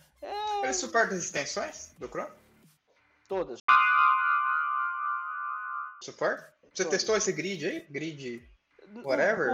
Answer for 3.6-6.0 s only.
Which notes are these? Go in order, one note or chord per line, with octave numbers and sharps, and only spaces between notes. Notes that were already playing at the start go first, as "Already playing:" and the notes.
C6 D6 D#6 F6 F#6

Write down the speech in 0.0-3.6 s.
é, Ele suporta as extensões do Chrome? todas.